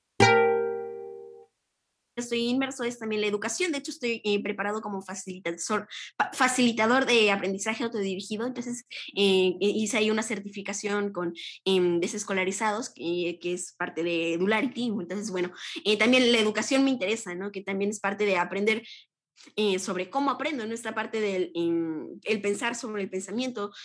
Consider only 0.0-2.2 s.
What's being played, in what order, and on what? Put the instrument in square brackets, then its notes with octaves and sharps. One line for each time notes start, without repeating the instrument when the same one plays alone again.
[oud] G4 A#4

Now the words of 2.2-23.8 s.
estoy inmerso, es también la educación. De hecho, estoy preparado como facilitador, facilitador de aprendizaje autodirigido. Entonces, hice ahí una certificación con em, desescolarizados, que, que, es parte de Dularity. Entonces, bueno, también la educación me interesa, ¿no? Que también es parte de aprender eh, sobre cómo aprendo, nuestra parte del el pensar sobre el pensamiento,